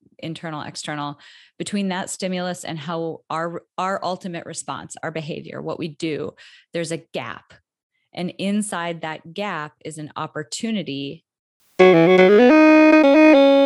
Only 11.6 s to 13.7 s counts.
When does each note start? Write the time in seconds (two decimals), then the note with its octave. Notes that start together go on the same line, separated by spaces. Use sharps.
11.80 F#3
11.94 E3
12.07 F#3
12.18 F#3
12.29 G#3
12.39 B3
12.50 D#4
12.92 D#4
13.04 C#4
13.15 D#4
13.34 C#4